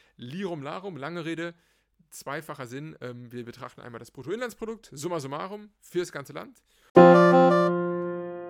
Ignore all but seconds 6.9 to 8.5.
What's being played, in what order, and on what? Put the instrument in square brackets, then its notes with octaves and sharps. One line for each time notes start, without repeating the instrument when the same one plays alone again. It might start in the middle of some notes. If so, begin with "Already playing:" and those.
[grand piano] F3 F4 [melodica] C4
[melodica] D5
C4
D5